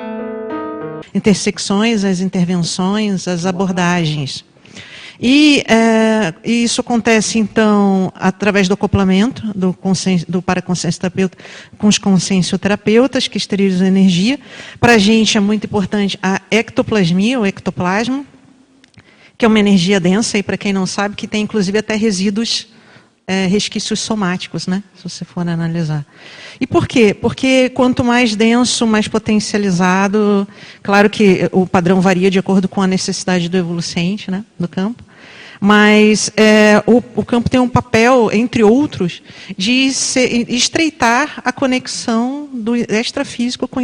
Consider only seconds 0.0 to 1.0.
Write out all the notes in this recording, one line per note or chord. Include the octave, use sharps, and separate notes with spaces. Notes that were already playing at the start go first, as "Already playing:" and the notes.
Already playing: A3 B3
B3
D#4
D#3